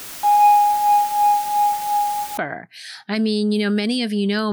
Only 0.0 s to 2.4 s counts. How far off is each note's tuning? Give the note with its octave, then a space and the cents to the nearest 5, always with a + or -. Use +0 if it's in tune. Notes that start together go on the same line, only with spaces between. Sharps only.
G#5 -5